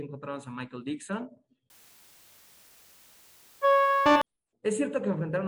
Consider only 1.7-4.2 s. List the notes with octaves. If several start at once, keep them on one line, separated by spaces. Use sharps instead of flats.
C#5
D4